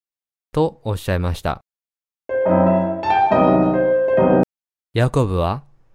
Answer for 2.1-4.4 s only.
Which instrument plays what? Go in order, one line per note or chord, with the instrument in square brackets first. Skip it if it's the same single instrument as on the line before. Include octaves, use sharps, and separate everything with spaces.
[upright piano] C5
F#2 F#3 C4 E4 D#5
E5
A5
G5
C2 C3 D#3 F#3 B3 D#5
C5
C5
C2 C3 D#3 F#3 B3 D#5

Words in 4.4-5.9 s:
ヤコブは、